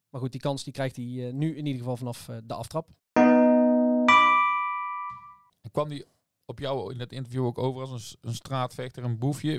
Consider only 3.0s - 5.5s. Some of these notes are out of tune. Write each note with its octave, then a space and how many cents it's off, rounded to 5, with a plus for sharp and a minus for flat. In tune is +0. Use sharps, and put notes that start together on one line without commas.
B3 +0 D#4 +0
B5 +0 D6 +0